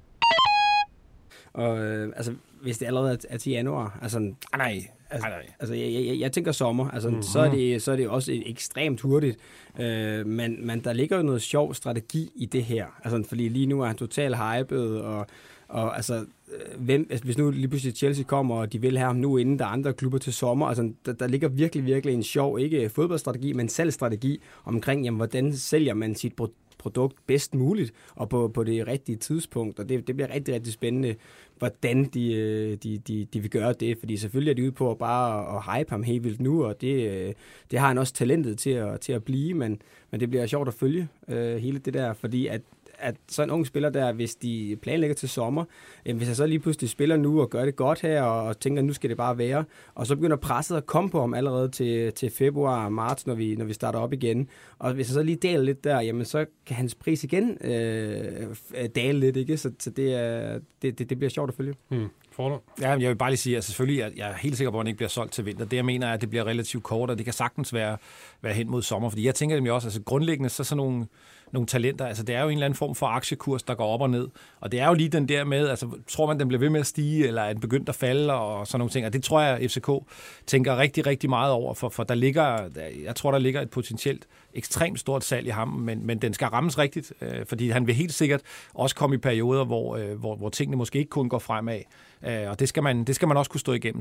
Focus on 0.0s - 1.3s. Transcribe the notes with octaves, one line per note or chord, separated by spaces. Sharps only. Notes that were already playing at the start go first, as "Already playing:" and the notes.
A#5
E5
C6
G#5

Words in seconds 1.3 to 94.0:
og øh, altså, hvis det allerede er, til januar, altså... Ah, nej, Altså, nej, nej. altså jeg, jeg, jeg tænker sommer, altså, mm-hmm. så, er det, så er det også ekstremt hurtigt. Øh, men, men der ligger jo noget sjov strategi i det her. Altså, fordi lige nu er han totalt hyped, og, og altså, øh, hvem, altså, hvis nu lige pludselig Chelsea kommer, og de vil have ham nu, inden der er andre klubber til sommer, altså, der, der ligger virkelig, virkelig en sjov, ikke fodboldstrategi, men salgstrategi omkring, jamen, hvordan sælger man sit produkt produkt bedst muligt, og på, på det rigtige tidspunkt, og det, det bliver rigtig, rigtig spændende hvordan de, øh, de, de, de vil gøre det, fordi selvfølgelig er de ude på at bare at hype ham helt vildt nu, og det, øh, det har han også talentet til at, til at blive, men, men det bliver sjovt at følge øh, hele det der, fordi at at så en ung spiller der, hvis de planlægger til sommer, jamen hvis jeg så lige pludselig spiller nu og gør det godt her, og, og tænker, nu skal det bare være, og så begynder presset at komme på ham allerede til, til februar og marts, når vi, når vi starter op igen, og hvis jeg så lige deler lidt der, jamen så kan hans pris igen øh, dale lidt, ikke? Så, så det, er, det, det, det bliver sjovt at følge. Hmm. Forlund? Ja, jeg vil bare lige sige, at selvfølgelig, jeg er helt sikker på, at han ikke bliver solgt til vinter. Det jeg mener er, at det bliver relativt kort, og det kan sagtens være, være hen mod sommer. Fordi jeg tænker nemlig også, altså grundlæggende, så sådan nogle nogle talenter. Altså, det er jo en eller anden form for aktiekurs, der går op og ned. Og det er jo lige den der med, altså, tror man, den bliver ved med at stige, eller er den begyndt at falde, og sådan nogle ting. Og det tror jeg, FCK tænker rigtig, rigtig meget over, for, for der ligger, jeg tror, der ligger et potentielt ekstremt stort salg i ham, men, men den skal rammes rigtigt, øh, fordi han vil helt sikkert også komme i perioder, hvor, øh, hvor, hvor tingene måske ikke kun går fremad. Øh, og det skal, man, det skal man også kunne stå igennem.